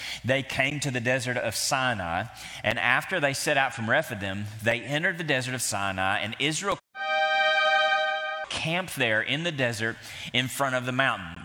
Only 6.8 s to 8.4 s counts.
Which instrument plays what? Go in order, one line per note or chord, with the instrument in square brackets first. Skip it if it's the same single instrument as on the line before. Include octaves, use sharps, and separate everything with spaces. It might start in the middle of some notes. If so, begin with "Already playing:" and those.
[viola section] D#5 G5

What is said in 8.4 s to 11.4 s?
camped there in the desert in front of the mountain.